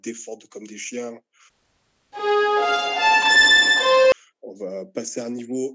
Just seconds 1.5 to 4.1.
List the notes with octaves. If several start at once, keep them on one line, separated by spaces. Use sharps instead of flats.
G#4
F5
A5
A6
C5